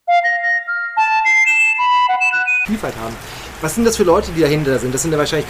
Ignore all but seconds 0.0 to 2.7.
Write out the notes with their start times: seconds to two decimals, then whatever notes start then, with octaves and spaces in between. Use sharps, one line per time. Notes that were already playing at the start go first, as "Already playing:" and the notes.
0.08 F5
0.24 A#6
0.43 A#6
0.68 F6
0.97 A5
1.25 C7
1.46 E7
1.78 B5
2.09 F#5
2.20 E7
2.32 F#6
2.47 D#7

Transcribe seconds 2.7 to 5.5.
Vielfalt haben. Was sind das für Leute, die dahinter sind? Das sind ja wahrscheinlich